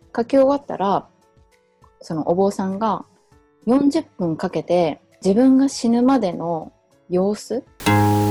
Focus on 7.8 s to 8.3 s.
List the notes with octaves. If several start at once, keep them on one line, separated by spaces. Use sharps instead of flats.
G#2